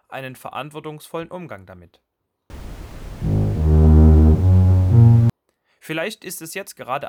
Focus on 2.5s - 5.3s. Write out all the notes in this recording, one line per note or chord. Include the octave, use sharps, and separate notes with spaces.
G#1
D#2
F#2
A#2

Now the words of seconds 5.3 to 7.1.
Vielleicht ist es jetzt gerade